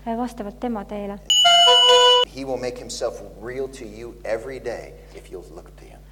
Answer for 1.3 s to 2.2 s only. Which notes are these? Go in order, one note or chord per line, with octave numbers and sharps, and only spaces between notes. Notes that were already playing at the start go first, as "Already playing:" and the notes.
Already playing: F#7
F5
B4
B4 F#7